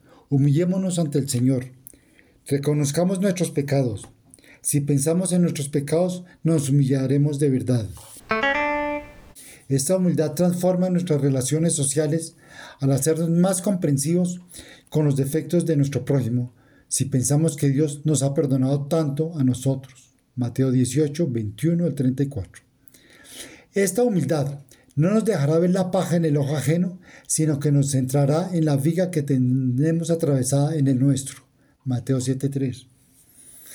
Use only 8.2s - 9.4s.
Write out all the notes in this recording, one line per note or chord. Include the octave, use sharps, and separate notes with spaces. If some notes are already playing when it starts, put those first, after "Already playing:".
A3
C#4
D4